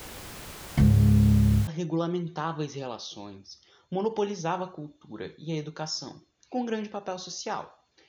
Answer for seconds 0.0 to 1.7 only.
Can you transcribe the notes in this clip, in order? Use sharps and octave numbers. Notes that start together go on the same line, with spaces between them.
C#2 G#2